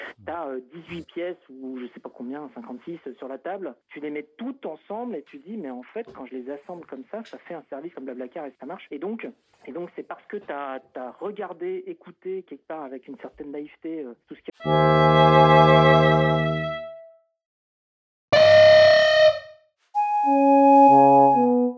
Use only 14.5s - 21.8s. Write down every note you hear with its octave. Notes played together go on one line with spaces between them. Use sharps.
D#2 C5 E5 G#5 D6
D5 D#5
G#5
C#4
C#3
B3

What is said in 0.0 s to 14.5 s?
tu as euh, 18 pièces ou je sais pas combien 56 sur la table. Tu les mets toutes ensemble et tu dis mais en fait quand je les assemble comme ça ça fait un service comme Blablacar et ça marche. Et donc et donc c'est parce que tu as, as, regardé écouté quelque part avec une certaine naïveté euh, tout ce qu'il